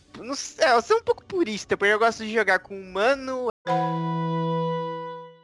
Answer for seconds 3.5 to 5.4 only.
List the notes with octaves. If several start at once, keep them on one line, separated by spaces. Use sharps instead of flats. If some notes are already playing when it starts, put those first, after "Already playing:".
E3 B4 C5 F#5 B5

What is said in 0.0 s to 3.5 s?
Não sei, é, eu sou um pouco purista, porque eu gosto de jogar com humano,